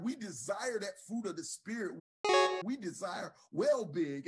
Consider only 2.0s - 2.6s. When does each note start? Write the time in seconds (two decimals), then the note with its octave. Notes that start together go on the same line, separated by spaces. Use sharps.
2.24 G#4
2.29 F#4
2.34 C#5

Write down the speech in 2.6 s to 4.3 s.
We desire well being.